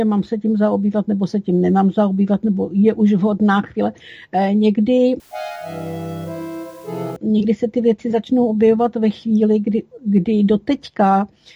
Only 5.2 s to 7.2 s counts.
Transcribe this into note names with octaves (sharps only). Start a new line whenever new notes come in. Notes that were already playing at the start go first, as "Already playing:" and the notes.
D#5 F5 F#5 G#5
G2 E3 E5
E4 C5
C3 E3 F3 G#4 A4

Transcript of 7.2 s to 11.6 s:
někdy se ty věci začnou objevovat ve chvíli, kdy, kdy doteďka